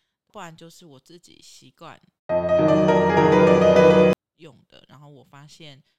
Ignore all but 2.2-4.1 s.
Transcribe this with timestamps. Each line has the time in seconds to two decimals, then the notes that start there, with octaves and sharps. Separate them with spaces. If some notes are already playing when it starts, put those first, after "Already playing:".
2.29 F2 D#5
2.49 D#5
2.59 D#3 F#3
2.68 D5
2.88 F2 A#4
3.09 G#4
3.17 D#3 F#3 A#4
3.32 B4
3.47 F2 D5
3.61 D#5
3.76 D#3 F#3 B4
3.90 B4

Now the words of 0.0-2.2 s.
不然就是我自己习惯